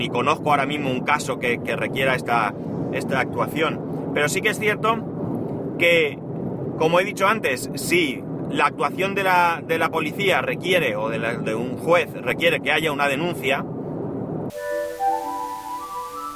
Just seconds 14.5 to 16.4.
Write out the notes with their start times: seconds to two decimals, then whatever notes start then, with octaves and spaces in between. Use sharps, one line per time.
14.53 B4 D5
14.69 E4
14.87 B4
15.00 E4 G5
15.11 A5
15.22 D4 B5
15.39 D4
15.57 B4 A5
15.68 B5
15.75 B4
15.80 D6
15.92 B4 B5
16.03 D6
16.10 D4
16.16 E6